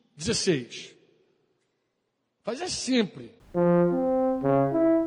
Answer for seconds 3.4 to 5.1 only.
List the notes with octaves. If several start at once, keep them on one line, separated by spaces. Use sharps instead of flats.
F3
C4
C#3
E4